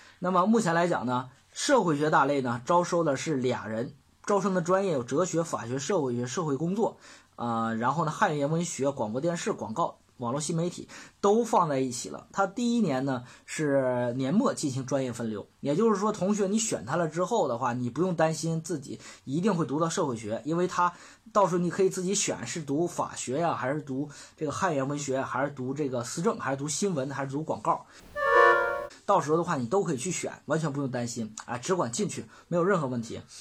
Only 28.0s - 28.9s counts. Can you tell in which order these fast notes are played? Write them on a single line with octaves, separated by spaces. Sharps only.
D5 C#5 A#4 B4 F4